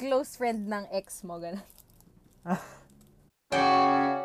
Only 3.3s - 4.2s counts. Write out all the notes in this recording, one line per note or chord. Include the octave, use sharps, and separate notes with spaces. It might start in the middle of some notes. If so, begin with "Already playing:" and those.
C#3 C#4 F#4 D5 G5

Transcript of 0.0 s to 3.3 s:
close friend ng ex mo ganun